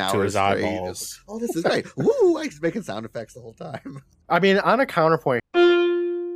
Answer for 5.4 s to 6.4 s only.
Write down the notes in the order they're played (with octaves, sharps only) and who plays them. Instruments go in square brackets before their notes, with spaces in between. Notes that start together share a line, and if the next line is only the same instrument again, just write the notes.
[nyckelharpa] F4